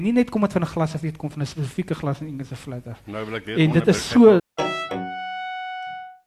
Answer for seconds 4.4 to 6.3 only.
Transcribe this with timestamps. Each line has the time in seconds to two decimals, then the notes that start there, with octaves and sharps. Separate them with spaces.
4.59 D#3 F#3 D4 E5
4.91 F#2 F#5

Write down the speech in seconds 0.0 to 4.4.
nie net kom dit van 'n glas af, dit kom van 'n spesifieke glas in Engelse af. Nou wil ek weer En dit is so,